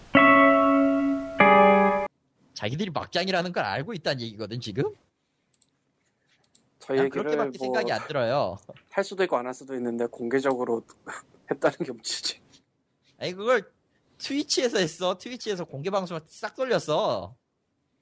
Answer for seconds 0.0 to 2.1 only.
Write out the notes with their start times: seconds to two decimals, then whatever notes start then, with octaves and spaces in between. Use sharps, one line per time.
0.15 C#4 E5 C#6
1.40 G3 G#4 D5